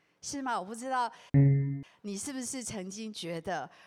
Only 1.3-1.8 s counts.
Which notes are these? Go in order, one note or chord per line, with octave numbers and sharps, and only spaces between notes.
C#3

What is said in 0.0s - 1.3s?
是吗？我不知道